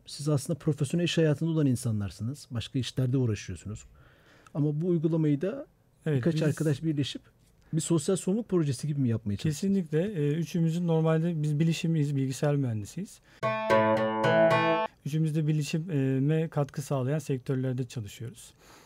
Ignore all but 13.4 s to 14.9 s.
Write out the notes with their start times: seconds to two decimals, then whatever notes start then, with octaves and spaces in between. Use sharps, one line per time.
13.43 A3
13.70 A2
13.97 A2
14.24 E3
14.51 A3